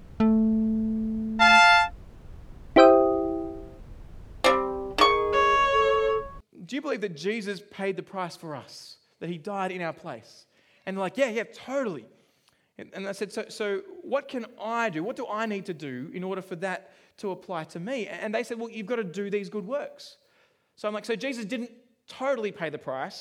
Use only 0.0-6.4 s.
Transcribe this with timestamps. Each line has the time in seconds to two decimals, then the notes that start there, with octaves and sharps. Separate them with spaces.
0.20 A3
1.40 F5 A5
2.76 E4 G4 C5 E5 G5 D#6
4.44 G3 C4
4.98 D#3 G#4 C#6
5.32 C#5
5.72 A4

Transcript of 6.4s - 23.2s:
Do you believe that Jesus paid the price for us? That he died in our place? And they're like, Yeah, yeah, totally. And I said, so, so what can I do? What do I need to do in order for that to apply to me? And they said, Well, you've got to do these good works. So I'm like, So Jesus didn't totally pay the price.